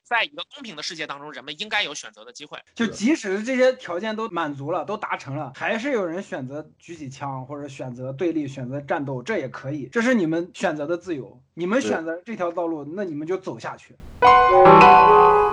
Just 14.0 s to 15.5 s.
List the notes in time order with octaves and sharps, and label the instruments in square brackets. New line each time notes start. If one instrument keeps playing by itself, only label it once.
[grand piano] B4 F#5 C6
[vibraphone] F#4 C#5 G5
[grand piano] E3 G3 [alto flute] G4 [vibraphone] A5 C6 C#6
[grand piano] B4 B5 D#7 [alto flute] F#5
[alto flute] G#4